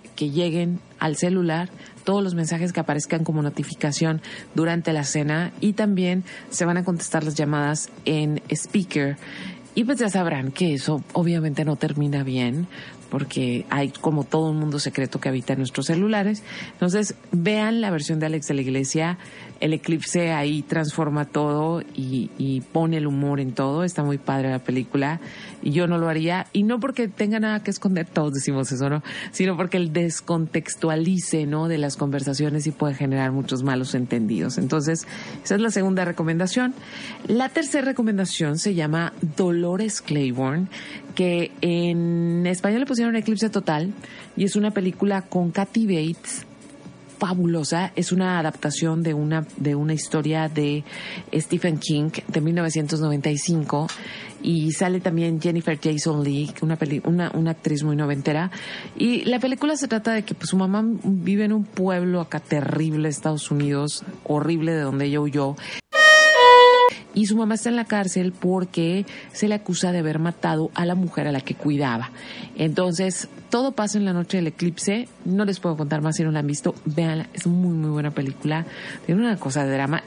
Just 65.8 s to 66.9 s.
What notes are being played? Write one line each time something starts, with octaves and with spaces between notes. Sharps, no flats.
D#5
B4